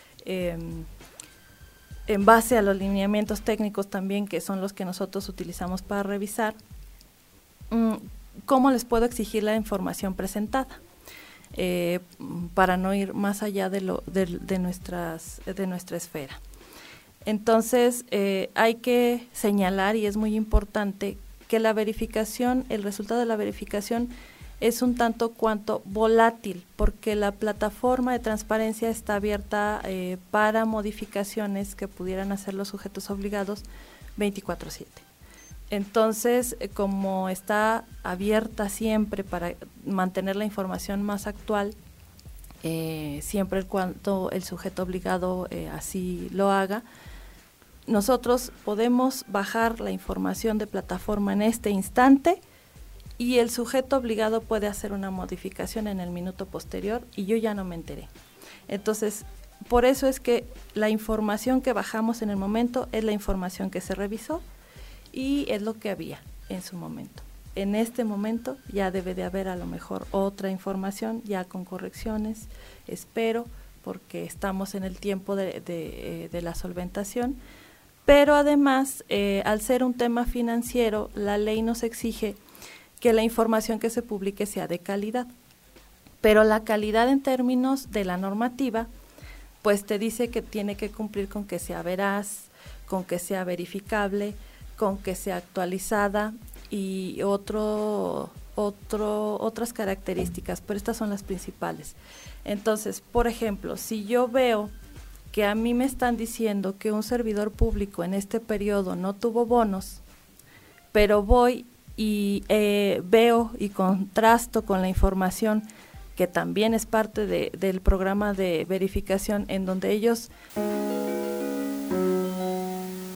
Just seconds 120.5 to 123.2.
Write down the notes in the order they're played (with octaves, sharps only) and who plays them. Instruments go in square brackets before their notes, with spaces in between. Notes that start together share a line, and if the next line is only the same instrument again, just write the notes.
[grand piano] G#3 [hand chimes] F4
[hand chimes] C#4
B4
F4
B4
C#4
C#4
C#4
[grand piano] F#3 [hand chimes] F#4
[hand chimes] F#4
C#5
F#5